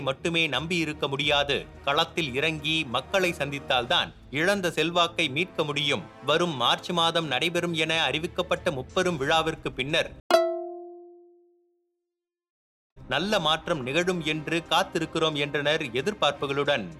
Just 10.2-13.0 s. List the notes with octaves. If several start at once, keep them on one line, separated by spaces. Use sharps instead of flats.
F4 E5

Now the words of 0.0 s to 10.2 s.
மட்டுமே நம்பி இருக்க முடியாது. களத்தில் இறங்கி மக்களை சந்தித்தால்தான் இழந்த செல்வாக்கை மீட்க முடியும். வரும் மார்ச் மாதம் நடைபெறும் என அறிவிக்கப்பட்ட முப்பெரும் விழாவிற்கு பின்னர்